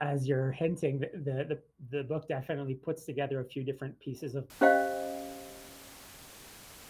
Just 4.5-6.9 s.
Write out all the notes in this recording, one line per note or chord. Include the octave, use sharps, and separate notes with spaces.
C#4 G4 C5 D#5 F5 G5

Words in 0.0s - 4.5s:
As you're hinting, the, the, the book definitely puts together a few different pieces of